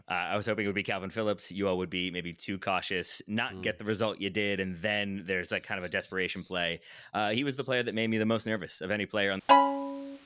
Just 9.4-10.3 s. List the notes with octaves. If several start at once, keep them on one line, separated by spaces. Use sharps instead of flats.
C#4 B5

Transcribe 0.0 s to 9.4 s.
Uh, I was hoping it would be Calvin Phillips. You all would be maybe too cautious, not mm. get the result you did, and then there's like kind of a desperation play. Uh, he was the player that made me the most nervous of any player on